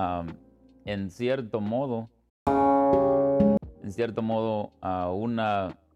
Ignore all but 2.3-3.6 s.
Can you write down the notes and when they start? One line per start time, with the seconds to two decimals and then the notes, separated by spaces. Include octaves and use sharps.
2.47 C#3 C#4
2.93 G4
3.40 G#3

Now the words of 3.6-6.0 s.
en cierto modo, una